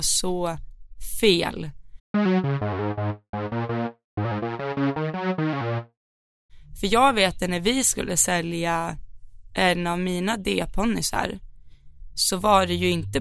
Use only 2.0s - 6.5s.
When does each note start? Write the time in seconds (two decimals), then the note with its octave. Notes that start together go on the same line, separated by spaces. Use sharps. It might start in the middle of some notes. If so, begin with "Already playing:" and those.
2.14 G#3
2.25 F#3
2.44 C#3
2.61 G#2
2.72 F#2
2.79 G#2
2.97 G#2
3.33 G#2
3.52 A#2
3.69 A#2
4.17 G#2
4.25 A#2
4.31 G#2
4.42 A#2
4.59 C#3
4.77 C#3
4.96 D#3
5.14 F#3
5.38 D#3
5.53 C#3
5.61 A#2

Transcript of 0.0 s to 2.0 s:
så fel.